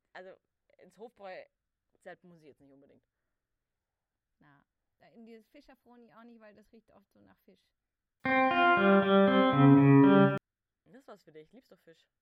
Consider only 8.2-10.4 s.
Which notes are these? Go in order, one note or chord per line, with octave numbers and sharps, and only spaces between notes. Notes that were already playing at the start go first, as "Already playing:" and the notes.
C4
F4
G3
G3
C4
C#3
C#3
G3